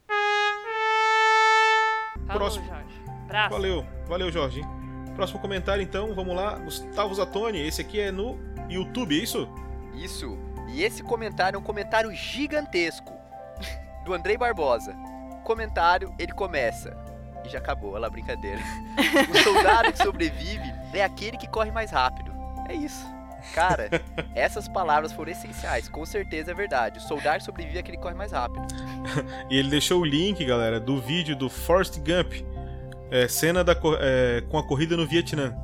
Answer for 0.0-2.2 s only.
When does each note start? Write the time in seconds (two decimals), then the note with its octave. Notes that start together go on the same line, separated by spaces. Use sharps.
0.10 G#4
0.66 A4